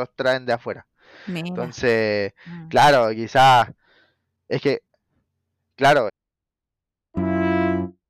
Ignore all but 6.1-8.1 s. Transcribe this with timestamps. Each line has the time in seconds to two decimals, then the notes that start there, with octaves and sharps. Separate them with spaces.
7.17 F#2 E4 F4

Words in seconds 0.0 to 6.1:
los traen de afuera. Entonces, mm. claro, quizás es que, claro,